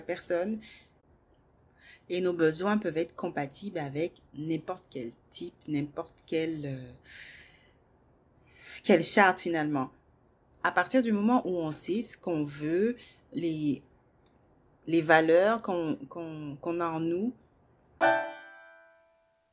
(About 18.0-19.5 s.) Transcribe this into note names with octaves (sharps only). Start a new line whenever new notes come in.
E4 D5 F#5 G5 A5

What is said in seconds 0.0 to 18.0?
personne. Et nos besoins peuvent être compatibles avec n'importe quel type, n'importe quelle, euh, quelle charte finalement. À partir du moment où on sait ce qu'on veut, les, les valeurs qu'on, qu'on a en nous,